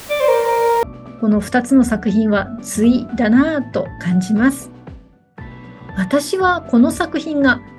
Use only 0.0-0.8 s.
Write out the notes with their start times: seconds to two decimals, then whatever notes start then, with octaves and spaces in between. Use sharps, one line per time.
0.10 D5
0.20 C5
0.28 A#4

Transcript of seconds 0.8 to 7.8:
この2つの作品は対だなぁと感じます。私はこの作品が